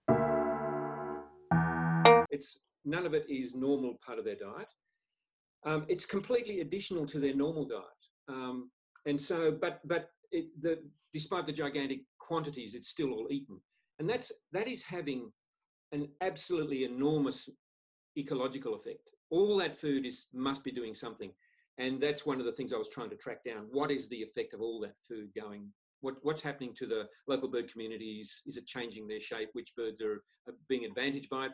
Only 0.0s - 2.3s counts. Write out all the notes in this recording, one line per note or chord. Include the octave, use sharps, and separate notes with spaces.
D2 A#3 E5
E2
A#3